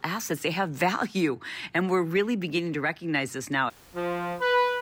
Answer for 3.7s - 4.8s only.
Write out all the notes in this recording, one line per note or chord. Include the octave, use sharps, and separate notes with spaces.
F3
B4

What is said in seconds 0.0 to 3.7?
assets. They have value. And we're really beginning to recognize this now